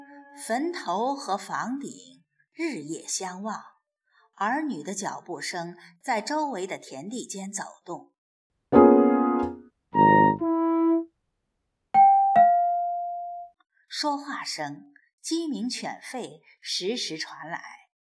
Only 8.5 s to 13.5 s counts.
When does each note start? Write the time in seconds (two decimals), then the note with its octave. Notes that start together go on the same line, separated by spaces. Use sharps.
8.72 A#3 B3 C#4 F4 G#4
9.95 G#1 F2 A#5
10.42 E4
11.94 G5
12.36 F5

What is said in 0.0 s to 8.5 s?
坟头和房顶日夜相望，儿女的脚步声在周围的田地间走动，